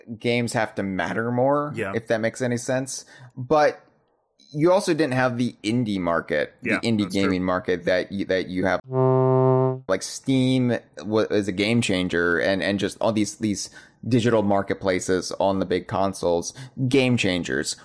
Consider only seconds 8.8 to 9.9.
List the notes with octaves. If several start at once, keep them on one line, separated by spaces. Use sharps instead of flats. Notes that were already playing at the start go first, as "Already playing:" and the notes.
C3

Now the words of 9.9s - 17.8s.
Like Steam wa- is a game changer, and and just all these these digital marketplaces on the big consoles, game changers.